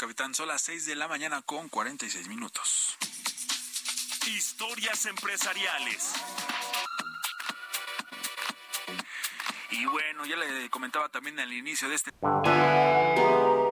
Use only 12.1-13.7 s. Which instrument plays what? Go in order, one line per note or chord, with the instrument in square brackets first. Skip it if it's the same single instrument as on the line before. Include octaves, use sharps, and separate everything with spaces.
[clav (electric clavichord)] G2 D3
[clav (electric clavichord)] D3 [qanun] B3 F4 C#5 [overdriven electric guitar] E5 G#5 [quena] F#5
[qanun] G#3 B3 G4 [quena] A#5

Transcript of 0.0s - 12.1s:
capitán. Son las 6 de la mañana con 46 minutos. Historias empresariales. Y bueno, ya le comentaba también al inicio de este